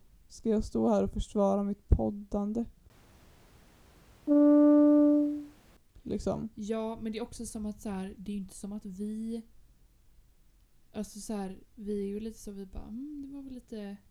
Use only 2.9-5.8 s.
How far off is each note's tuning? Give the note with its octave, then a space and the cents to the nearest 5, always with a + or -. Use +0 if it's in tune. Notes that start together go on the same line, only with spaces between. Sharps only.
D4 +5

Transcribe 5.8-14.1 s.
Liksom. Ja, men det är också som att så här, det är inte som att vi... Alltså så här, vi är ju lite så vi bara mm, det var väl lite